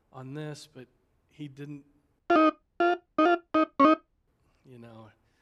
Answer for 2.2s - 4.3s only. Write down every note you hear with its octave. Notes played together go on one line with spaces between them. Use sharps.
F4
D#4
F4
D#4
F4
D#4
C#4
D#4